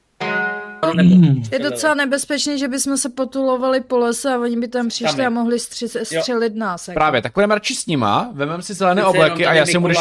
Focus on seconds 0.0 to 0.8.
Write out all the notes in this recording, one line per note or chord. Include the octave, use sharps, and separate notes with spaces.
F#3 G#3